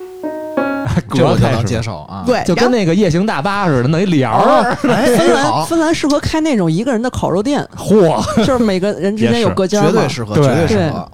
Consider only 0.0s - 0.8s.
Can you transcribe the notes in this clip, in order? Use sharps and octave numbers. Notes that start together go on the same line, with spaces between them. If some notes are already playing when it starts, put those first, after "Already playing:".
Already playing: F#4
D#4
C#4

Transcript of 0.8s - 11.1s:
这我就能接受啊。对，就跟那个夜行大巴似的，弄一帘儿。哎芬兰，芬兰适合开那种一个人的烤肉店，嚯，就是每个人之间有隔间嘛绝对适合，绝对适合。